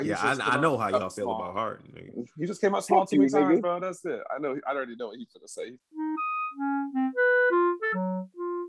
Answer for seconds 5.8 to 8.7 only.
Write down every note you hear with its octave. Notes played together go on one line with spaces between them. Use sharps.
D#4
D#6
C#4
C4
B4
F4
A4
F#3
F4